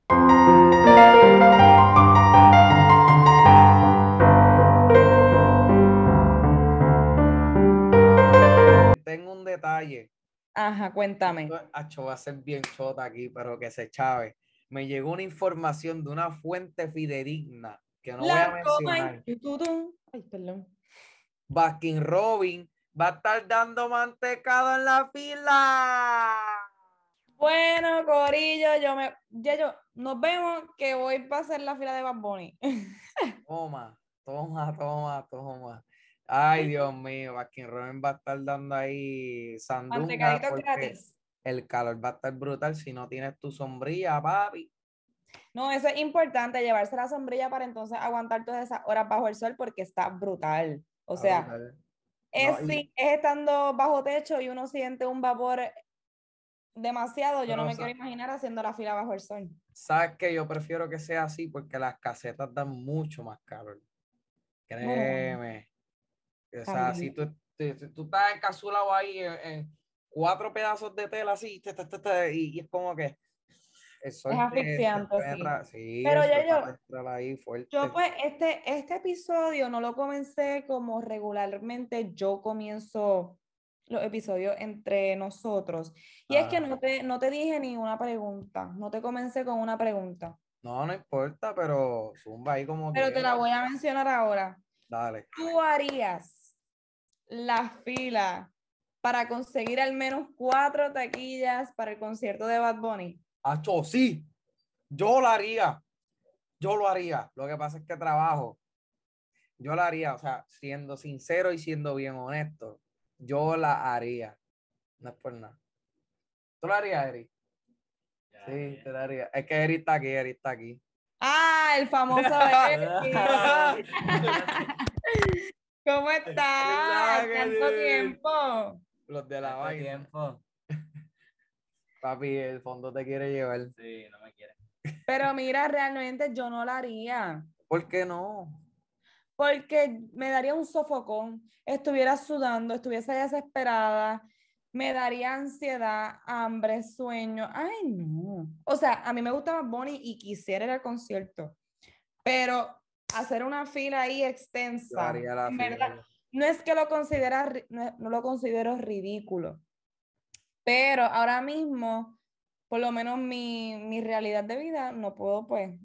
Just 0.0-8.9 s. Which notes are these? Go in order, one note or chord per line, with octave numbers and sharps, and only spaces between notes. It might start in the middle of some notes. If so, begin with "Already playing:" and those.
F2 C6
A#5
F3
A#5
A#3 D5
F5
A#4
G3 C5
F5
A#5
G2 G5
C6
G2 D6
A#5
G2 G5
F5
D3 A#5
C6
D3 C6
A#5
A#5
G2 G5
G2
G1
G1
A#4
G1 C5
G1
G3
D2
D3
D2
D4
G3
G2 A#4
C5
G2 C5
D5
A#4
G1 C5